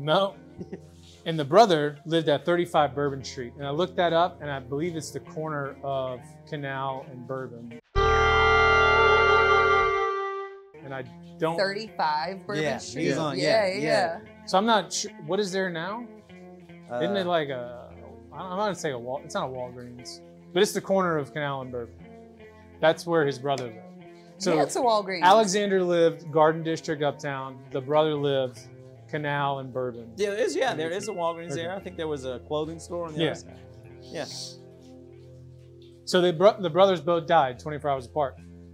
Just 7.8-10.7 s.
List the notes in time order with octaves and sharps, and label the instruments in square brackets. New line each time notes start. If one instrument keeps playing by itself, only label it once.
[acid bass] D#1 [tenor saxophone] G4 [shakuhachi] A4 [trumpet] F5